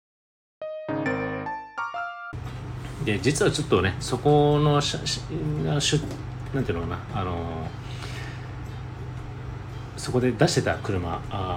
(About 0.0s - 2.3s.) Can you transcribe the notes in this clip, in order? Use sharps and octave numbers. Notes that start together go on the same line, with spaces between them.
D#5
G#1 C#3 D#4
G#1 C4 A#4 A6 D7
A5
A#5 C#6 D6 F6
F5 E6 F6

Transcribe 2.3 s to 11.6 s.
で実はちょっとねそこのしししなんていうのかなあのそこで出してた車